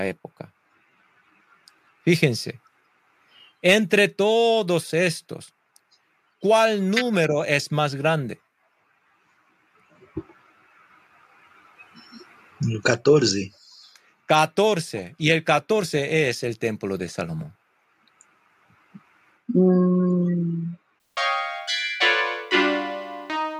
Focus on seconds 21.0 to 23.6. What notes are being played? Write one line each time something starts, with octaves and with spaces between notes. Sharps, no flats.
C#5 D#5 F5 G5 C#6
F#6 G#6 A6 B6 C7 D7
F4 A4 B4 C#5 D5 F#5
G3 D4 F4 F#4 B5
D#4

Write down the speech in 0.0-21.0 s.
época. Fíjense, entre todos estos, ¿cuál número es más grande? El 14. 14. Y el 14 es el templo de Salomón. Mm.